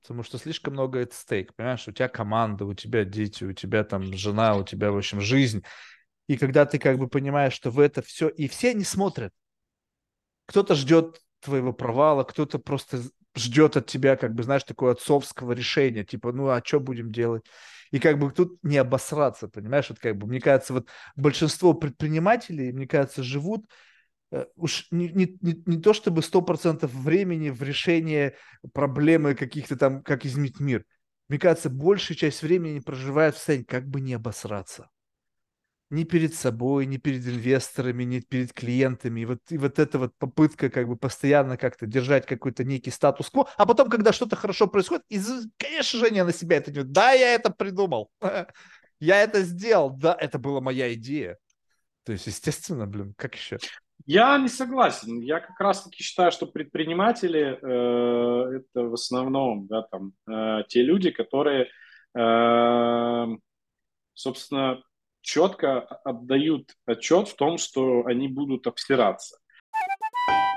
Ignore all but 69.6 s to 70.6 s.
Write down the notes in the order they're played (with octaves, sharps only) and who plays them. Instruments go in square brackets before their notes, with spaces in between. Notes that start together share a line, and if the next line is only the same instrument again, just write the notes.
[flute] A5
F#5
G5
A5
B5
[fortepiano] G5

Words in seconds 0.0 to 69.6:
Потому что слишком много это стейк, понимаешь? У тебя команда, у тебя дети, у тебя там жена, у тебя, в общем, жизнь. И когда ты как бы понимаешь, что в это все... И все не смотрят. Кто-то ждет твоего провала, кто-то просто ждет от тебя, как бы, знаешь, такого отцовского решения, типа, ну, а что будем делать? И как бы тут не обосраться, понимаешь? Вот как бы, мне кажется, вот большинство предпринимателей, мне кажется, живут э, уж не, не, не, не то чтобы сто процентов времени в решении проблемы каких-то там, как изменить мир. Мне кажется, большая часть времени проживает в состоянии, как бы не обосраться ни перед собой, ни перед инвесторами, ни перед клиентами. И вот, и вот эта вот попытка как бы постоянно как-то держать какой-то некий статус-кво, а потом, когда что-то хорошо происходит, и, конечно они на себя это делают. Да, я это придумал. Я это сделал. Да, это была моя идея. То есть, естественно, блин, как еще? Я не согласен. Я как раз-таки считаю, что предприниматели э, это в основном да, там, э, те люди, которые, э, собственно, четко отдают отчет в том, что они будут обсираться.